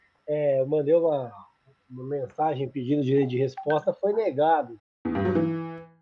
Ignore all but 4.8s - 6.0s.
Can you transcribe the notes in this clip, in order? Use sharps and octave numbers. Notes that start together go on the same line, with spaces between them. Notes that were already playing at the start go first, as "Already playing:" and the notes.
E2
G2
F#3
E3